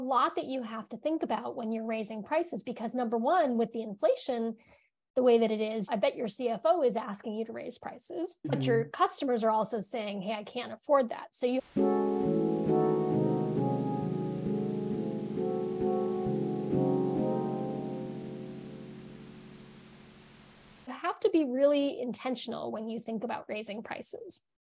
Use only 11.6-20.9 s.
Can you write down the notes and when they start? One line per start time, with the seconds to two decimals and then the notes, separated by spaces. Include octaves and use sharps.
11.76 G#3 C#4 F#4 A4
12.21 E3 A3 C#4
12.66 D#3 A3 D#4 F#4 A4
13.11 C3 D#3 G#3 C4 D#4
13.56 C3 F#3 C#4 G#4
14.01 C3 D#3 F#3
14.46 G#3 C#4 F#4 A4
14.91 A3 C4 E4
15.36 F#3 C4 F#4 A4
15.81 G#3 C4 F#4 A4
16.25 C#3 E3 G#3
16.70 C#3 F#3 C4 D#4 F#4
17.15 A3 C4 D#4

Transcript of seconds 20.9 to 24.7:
have to be really intentional when you think about raising prices.